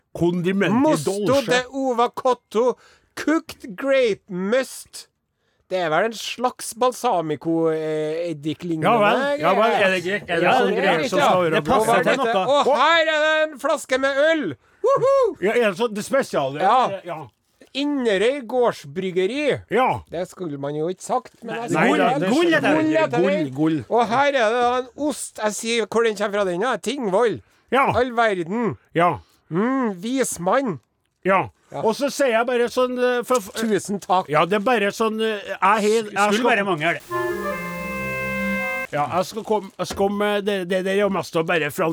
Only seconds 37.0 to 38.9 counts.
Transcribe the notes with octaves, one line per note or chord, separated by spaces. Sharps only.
B2 F4
C2 G#4
D5
F3 C5
C2
C3
C2
G3
B3